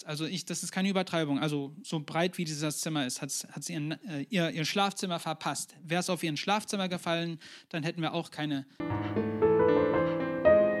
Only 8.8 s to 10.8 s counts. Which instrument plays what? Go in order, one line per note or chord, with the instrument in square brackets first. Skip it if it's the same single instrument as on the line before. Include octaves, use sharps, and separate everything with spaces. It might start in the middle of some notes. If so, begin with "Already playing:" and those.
Already playing: [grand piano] E3 D4
G#2
A3
[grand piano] E3 [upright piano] A4
[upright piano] B4
[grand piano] D4
[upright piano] C5
[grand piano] E3 [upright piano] C5
[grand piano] C4
[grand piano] G#3 [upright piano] D#5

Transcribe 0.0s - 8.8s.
Also ich, das ist keine Übertreibung. Also so breit wie dieses Zimmer ist, hat, hat sie ihren, äh, ihr, ihr Schlafzimmer verpasst. Wäre es auf ihren Schlafzimmer gefallen, dann hätten wir auch keine